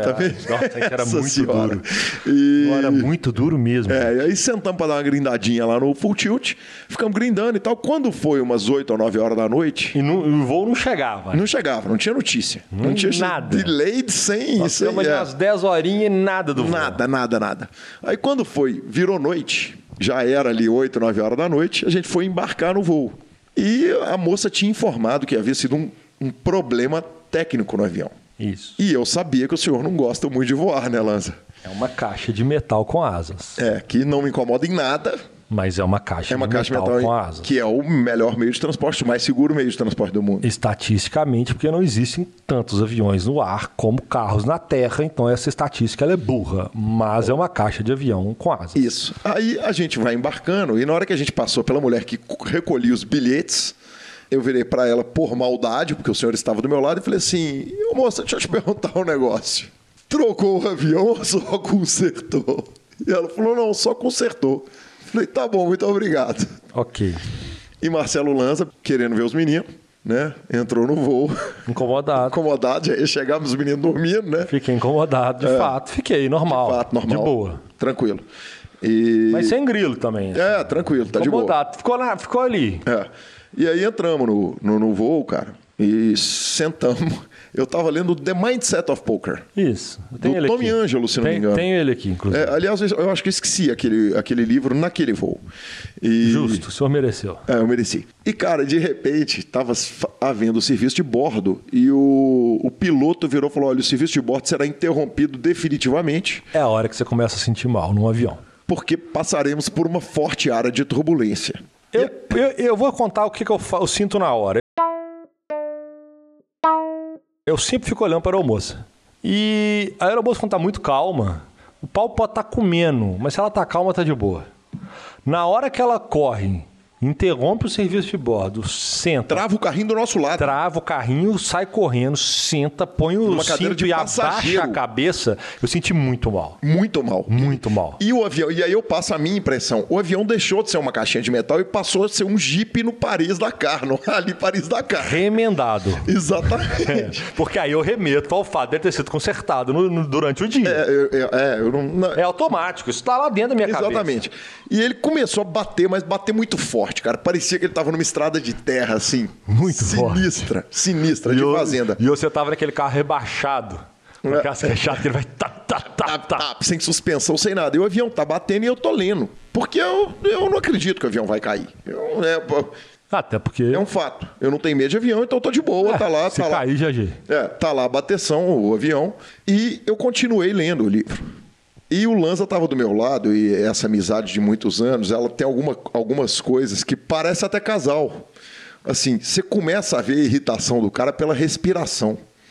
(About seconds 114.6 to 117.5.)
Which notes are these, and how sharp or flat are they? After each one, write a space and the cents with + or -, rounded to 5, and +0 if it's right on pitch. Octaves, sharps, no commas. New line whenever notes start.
E4 +10
D4 +35
D#4 +45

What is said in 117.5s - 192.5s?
Eu sempre fico olhando para a aeromoça. E a aeromoça, quando está muito calma, o pau pode estar tá comendo, mas se ela está calma, está de boa. Na hora que ela corre interrompe o serviço de bordo, senta. Trava o carrinho do nosso lado. Trava o carrinho, sai correndo, senta, põe o cinto e abaixa a cabeça. Eu senti muito mal. Muito mal. Muito mal. E o avião, e aí eu passo a minha impressão. O avião deixou de ser uma caixinha de metal e passou a ser um Jeep no Paris Dakar, no ali Paris Dakar. Remendado. Exatamente. É, porque aí eu remeto ao fato de ter sido consertado no, no, durante o dia. É, é, eu não, não, é automático, isso está lá dentro da minha Exatamente. cabeça. Exatamente. E ele começou a bater, mas bater muito forte forte, cara. Parecia que ele tava numa estrada de terra, assim. Muito sinistra, forte. Sinistra, e de fazenda. E você tava naquele carro rebaixado. Com é. aquelas fechadas que ele vai Sem suspensão, sem nada. E o avião tá batendo e eu tô lendo. Porque eu, eu não acredito que o avião vai cair. Eu, é, até porque. É um fato. Eu não tenho medo de avião, então eu tô de boa, é, tá lá, se tá cair, lá. já já. É, tá lá a bateção, o avião. E eu continuei lendo o livro. E o Lanza estava do meu lado, e essa amizade de muitos anos, ela tem alguma, algumas coisas que parece até casal. Assim, você começa a ver a irritação do cara pela respiração.